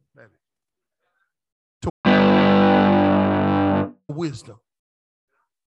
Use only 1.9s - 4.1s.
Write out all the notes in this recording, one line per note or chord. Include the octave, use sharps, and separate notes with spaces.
G2 B3